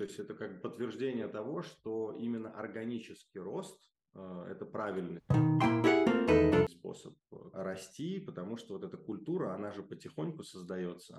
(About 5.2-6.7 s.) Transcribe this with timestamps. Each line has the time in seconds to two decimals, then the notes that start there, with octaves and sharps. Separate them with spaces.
5.30 B2 D#3
5.60 A#2 A#3 E4 G5 C6
5.84 E4 G4 G#4 D5 F#5
6.06 A3 A#3 C4 F4 F#4
6.28 E2 D#3 G#3 D#4 A4 B4
6.52 C2 F2 D4 F4 A4